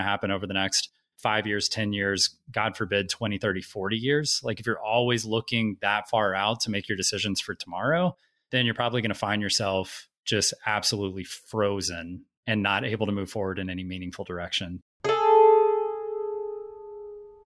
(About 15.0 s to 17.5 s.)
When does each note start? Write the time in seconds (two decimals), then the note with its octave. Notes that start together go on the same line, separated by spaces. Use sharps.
15.05 G#4 A4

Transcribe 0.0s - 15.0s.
happen over the next five years, 10 years, God forbid, 20, 30, 40 years, like if you're always looking that far out to make your decisions for tomorrow, then you're probably going to find yourself just absolutely frozen and not able to move forward in any meaningful direction.